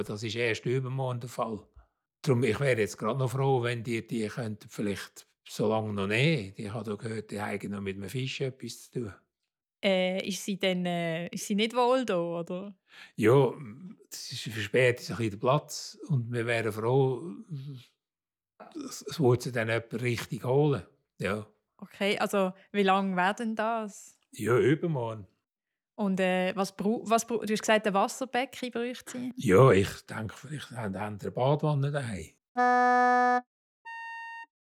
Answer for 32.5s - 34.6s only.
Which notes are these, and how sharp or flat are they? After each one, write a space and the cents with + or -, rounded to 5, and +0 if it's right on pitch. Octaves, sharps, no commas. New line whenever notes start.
B3 +5
A#5 -25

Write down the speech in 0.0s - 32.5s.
das ist erst übermorgen der Fall. Darum, ich wäre jetzt gerade noch froh, wenn die die könnten vielleicht so lange noch nehmen. Ich habe gehört, die haben noch mit einem Fisch etwas zu tun. Äh, ist, sie denn, äh, ist sie nicht wohl da, oder? Ja, es ist verspätet ein bisschen der Platz und wir wären froh, es würde sie dann jemand richtig holen. Ja, Okay, also wie lange wäre denn das? ja übermorgen. Und äh, was was du hast gesagt, ein Wasserbecken bräuchte sie? Ja, ich denke, vielleicht haben sie eine Badwanne daheim.